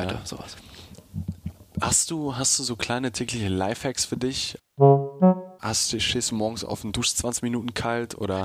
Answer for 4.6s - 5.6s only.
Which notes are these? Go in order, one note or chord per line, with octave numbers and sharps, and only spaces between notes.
C#3
F#3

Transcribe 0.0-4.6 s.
weiter, sowas. Hast du, hast du so kleine tägliche Lifehacks für dich?